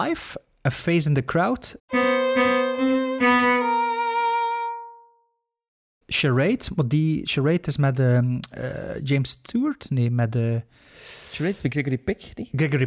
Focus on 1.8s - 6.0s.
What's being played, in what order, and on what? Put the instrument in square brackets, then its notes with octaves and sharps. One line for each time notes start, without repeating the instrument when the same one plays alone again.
[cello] B3 [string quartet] C5
[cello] B3
[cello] C4 [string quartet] C5
[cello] B3 [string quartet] B4
[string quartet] A#4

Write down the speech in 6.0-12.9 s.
Charade. Maar die Charade is met ehm, eh, James Stewart? Nee, met eh, Charade met Gregory Peck, die? Gregory